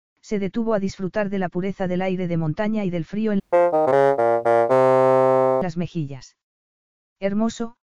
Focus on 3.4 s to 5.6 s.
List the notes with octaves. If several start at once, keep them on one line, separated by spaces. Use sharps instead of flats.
F3
D#3
C3
C#3
A#2
A#2
C3